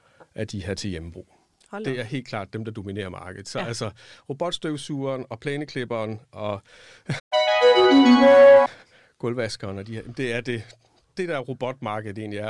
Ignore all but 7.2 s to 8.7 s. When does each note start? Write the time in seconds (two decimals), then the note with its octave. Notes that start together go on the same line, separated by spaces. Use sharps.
7.32 D#5 F#5 B5
7.47 D#5 G#5
7.61 B4 F#5 B5
7.75 F#4 F#5 B5
7.90 C#4 F#5 B5
8.04 B3 G#5 C#6
8.20 C#5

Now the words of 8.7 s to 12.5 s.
gulvvaskeren, og de her, det er det, det der robotmarked egentlig er.